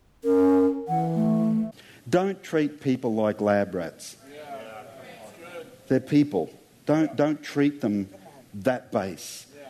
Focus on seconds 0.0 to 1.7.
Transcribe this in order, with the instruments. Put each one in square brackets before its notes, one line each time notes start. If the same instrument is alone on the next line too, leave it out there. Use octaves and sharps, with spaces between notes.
[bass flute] C#4 [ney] A#4
[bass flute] E3 [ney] F#5
[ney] A3